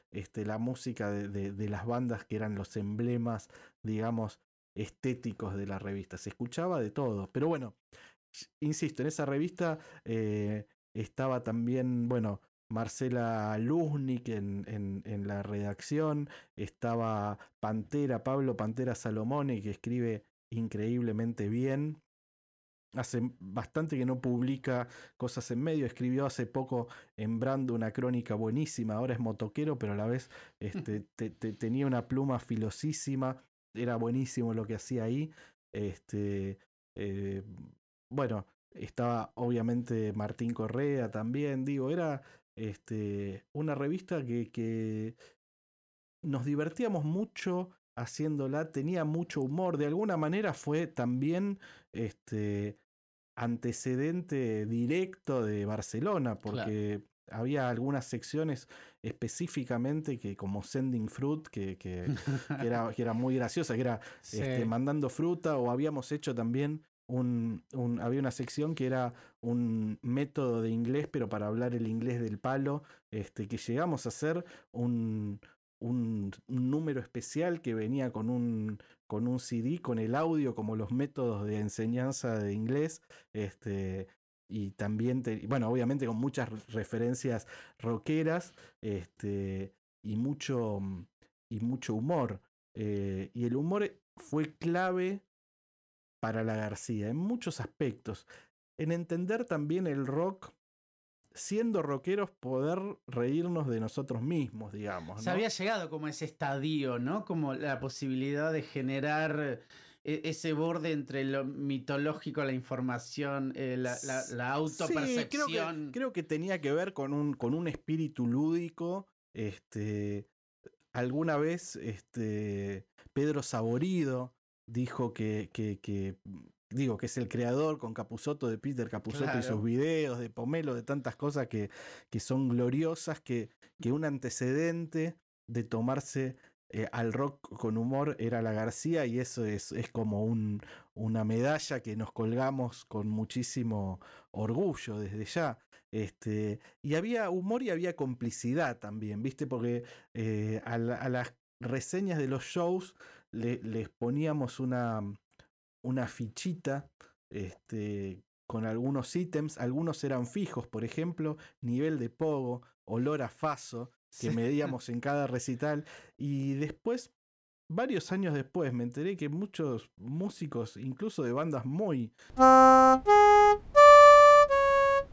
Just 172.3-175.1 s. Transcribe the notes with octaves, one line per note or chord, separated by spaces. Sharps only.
C4
G#4
D5
C#5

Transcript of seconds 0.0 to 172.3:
este, la música de, de- las bandas que eran los emblemas, digamos, estéticos de la revista. Se escuchaba de todo. Pero bueno, insisto, en esa revista eh, estaba también, bueno, Marcela Luznik en, en- en la redacción, estaba Pantera, Pablo Pantera Salomone, que escribe increíblemente bien. Hace bastante que no publica cosas en medio. Escribió hace poco en Brando una crónica buenísima. Ahora es motoquero, pero a la vez este, te- te- tenía una pluma filosísima. Era buenísimo lo que hacía ahí. Este, eh, bueno, estaba obviamente Martín Correa también. Digo, era este, una revista que, que nos divertíamos mucho haciéndola, tenía mucho humor. De alguna manera fue también este, antecedente directo de Barcelona, porque había algunas secciones específicamente que, como Sending Fruit, que, que- que era, que era muy graciosa, que era Sí. este, mandando fruta, o habíamos hecho también un, un- había una sección que era un método de inglés, pero para hablar el inglés del palo, este, que llegamos a hacer un, un, número especial que venía con un, con un CD, con el audio, como los métodos de enseñanza de inglés, este, y también, bueno, obviamente con muchas referencias rockeras, este, y mucho, y mucho humor. Eh, y el humor fue clave para la García en muchos aspectos. En entender también el rock, siendo rockeros, poder reírnos de nosotros mismos, digamos. Se ¿no? había llegado como a ese estadio, ¿no? Como la posibilidad de generar eh, ese borde entre lo mitológico, la información, eh, la, la- la autopercepción. Sí, creo que, creo que tenía que ver con un, con un espíritu lúdico. Este, alguna vez este, Pedro Saborido dijo que, que, que- digo, que es el creador con Capusotto de Peter Capusotto Claro. y sus videos, de Pomelo, de tantas cosas que, que son gloriosas, que, que un antecedente de tomarse eh, al rock con humor era la García y eso es, es como un, una medalla que nos colgamos con muchísimo orgullo desde ya. Este, y había humor y había complicidad también, ¿viste? Porque eh, a, la- a las reseñas de los shows le- les poníamos una, una fichita este, con algunos ítems, algunos eran fijos, por ejemplo, nivel de pogo, olor a faso, que Sí. medíamos en cada recital, y después, varios años después, me enteré que muchos músicos, incluso de bandas muy